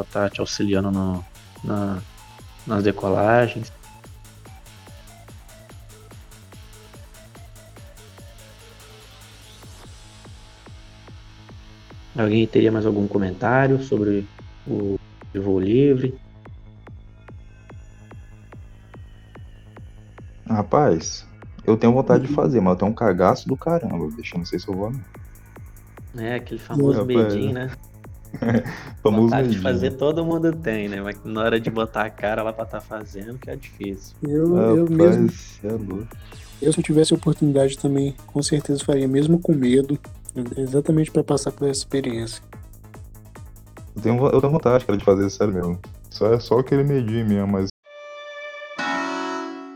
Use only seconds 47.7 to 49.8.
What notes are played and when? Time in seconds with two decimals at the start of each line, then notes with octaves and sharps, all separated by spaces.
47.88 D5
48.78 F#3 C#4 E4 F#4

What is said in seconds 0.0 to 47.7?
estar tá te auxiliando no, na, nas decolagens. Alguém teria mais algum comentário sobre o voo livre? Rapaz, eu tenho vontade de fazer, mas eu tenho um cagaço do caramba, bicho. Não sei se eu vou. Não. É, aquele famoso medinho, né? famoso vontade de fazer todo mundo tem, né? Mas na hora de botar a cara lá pra estar tá fazendo, que é difícil. Eu, Rapaz, eu mesmo. É eu, se eu tivesse oportunidade também, com certeza faria, mesmo com medo, exatamente para passar por essa experiência. Eu tenho, eu tenho vontade, cara, de fazer isso sério mesmo. Só é só aquele medinho mesmo, mas